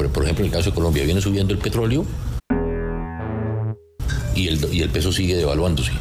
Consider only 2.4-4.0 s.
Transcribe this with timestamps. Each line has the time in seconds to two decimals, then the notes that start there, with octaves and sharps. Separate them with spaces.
2.50 E1 E2
3.19 A2